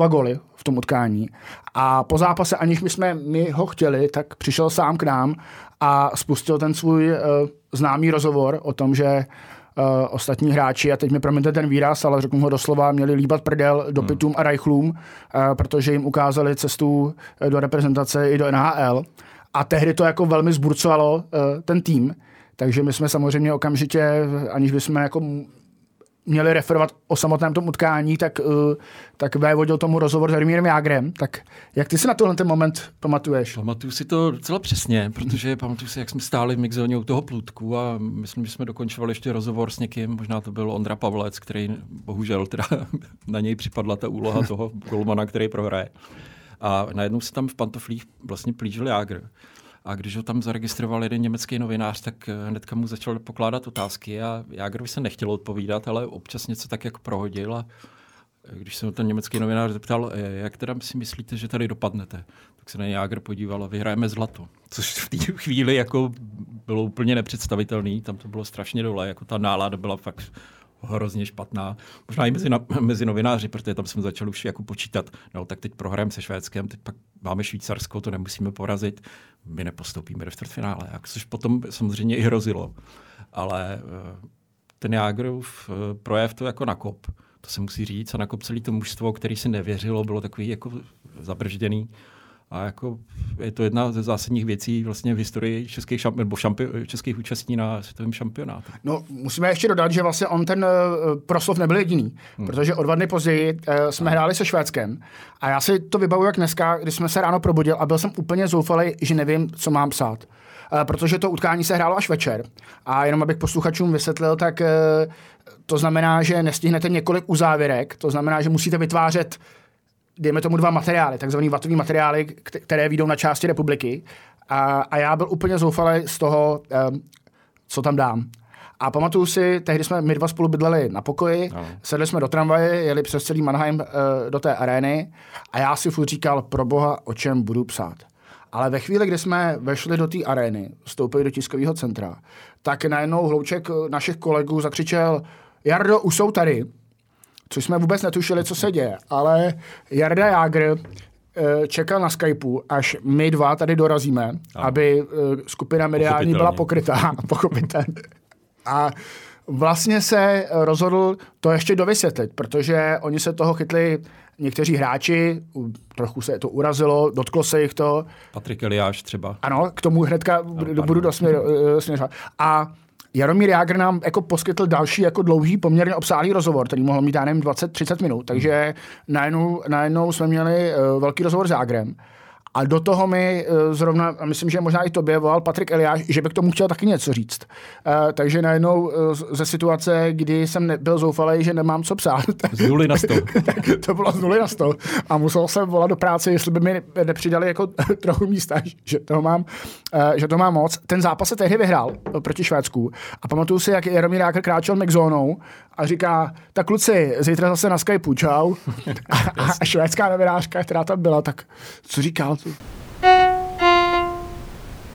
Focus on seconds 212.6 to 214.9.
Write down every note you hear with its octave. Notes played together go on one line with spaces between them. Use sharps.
F#4
F4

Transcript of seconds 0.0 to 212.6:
dva goly v tom utkání. A po zápase, aniž my jsme my ho chtěli, tak přišel sám k nám a spustil ten svůj uh, známý rozhovor o tom, že uh, ostatní hráči, a teď mi promiňte ten výraz, ale řeknu ho doslova, měli líbat prdel dopitům hmm. a rajchlům, uh, protože jim ukázali cestu do reprezentace i do NHL. A tehdy to jako velmi zburcovalo uh, ten tým. Takže my jsme samozřejmě okamžitě, aniž bychom jako měli referovat o samotném tom utkání, tak, uh, tak vévodil tomu rozhovor s Jaromírem Jágrem. Tak jak ty si na tohle ten moment pamatuješ? Pamatuju si to docela přesně, protože pamatuju si, jak jsme stáli v mixzóně u toho plůtku a myslím, že jsme dokončovali ještě rozhovor s někým, možná to byl Ondra Pavlec, který bohužel teda na něj připadla ta úloha toho golmana, který prohraje. A najednou se tam v pantoflích vlastně plížil Jágr. A když ho tam zaregistroval jeden německý novinář, tak eh, hnedka mu začal pokládat otázky. A Jágrovi se nechtěl odpovídat, ale občas něco tak jako prohodil. A eh, když se ten německý novinář zeptal, eh, jak teda si myslíte, že tady dopadnete, tak se na Jágr podíval a vyhrajeme zlato. Což v té chvíli jako bylo úplně nepředstavitelný, tam to bylo strašně dole, jako ta nálada byla fakt hrozně špatná. Možná i mezi, na, mezi novináři, protože tam jsme začali už jako počítat, no tak teď prohrajeme se Švédskem, teď pak máme Švýcarsko, to nemusíme porazit, my nepostoupíme do čtvrtfinále, což potom samozřejmě i hrozilo. Ale eh, ten Jágrův eh, projev to jako nakop, to se musí říct, a nakop celý to mužstvo, který si nevěřilo, bylo takový jako zabržděný. A jako je to jedna ze zásadních věcí vlastně v historii českých, šampi- nebo šampi- českých účastí na světovém šampionátu. No, musíme ještě dodat, že vlastně on ten uh, proslov nebyl jediný, hmm. protože o dva dny později uh, jsme hráli se Švédskem a já si to vybavuju jak dneska, když jsme se ráno probudil a byl jsem úplně zoufalý, že nevím, co mám psát. Uh, protože to utkání se hrálo až večer. A jenom abych posluchačům vysvětlil, tak uh, to znamená, že nestihnete několik uzávěrek, to znamená, že musíte vytvářet dejme tomu dva materiály, takzvaný vatový materiály, které výjdou na části republiky. A, a já byl úplně zoufalý z toho, um, co tam dám. A pamatuju si, tehdy jsme my dva spolu bydleli na pokoji, no. sedli jsme do tramvaje, jeli přes celý Mannheim uh, do té arény a já si furt říkal, pro boha, o čem budu psát. Ale ve chvíli, kdy jsme vešli do té arény, vstoupili do tiskového centra, tak najednou hlouček našich kolegů zakřičel, Jardo, už jsou tady což jsme vůbec netušili, co se děje. Ale Jarda Jágr eh, čekal na Skypeu, až my dva tady dorazíme, ano. aby eh, skupina mediální byla pokrytá, pochopitelně. A vlastně se rozhodl to ještě dovysvětlit, protože oni se toho chytli někteří hráči, trochu se to urazilo, dotklo se jich to. Patrik Eliáš třeba. Ano, k tomu hnedka no, budu dosměřovat. A Jaromír Jágr nám jako poskytl další jako dlouhý, poměrně obsáhlý rozhovor, který mohl mít, já nevím, 20-30 minut, takže hmm. najednou, najednou jsme měli uh, velký rozhovor s Jágrem. A do toho mi uh, zrovna, a myslím, že možná i tobě volal Patrik Eliáš, že by k tomu chtěl taky něco říct. Uh, takže najednou uh, ze situace, kdy jsem byl zoufalý, že nemám co psát. Z nuly na sto. to bylo z nuly na sto. A musel jsem volat do práce, jestli by mi nepřidali jako trochu místa, že toho mám, že to mám moc. Ten zápas se tehdy vyhrál proti Švédsku. A pamatuju si, jak Jaromír Jáker kráčel McZónou a říká, tak kluci, zítra zase na Skypeu, čau. a, a švédská novinářka, která tam byla, tak co říkal,